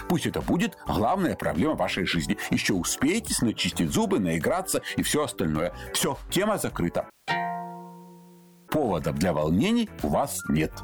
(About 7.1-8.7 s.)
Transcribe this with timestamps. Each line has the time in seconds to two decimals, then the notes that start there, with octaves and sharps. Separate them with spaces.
7.28 F3 A#4 G5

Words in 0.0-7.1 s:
Пусть это будет главная проблема вашей жизни. Еще успеете начистить зубы, наиграться и все остальное. Все, тема закрыта.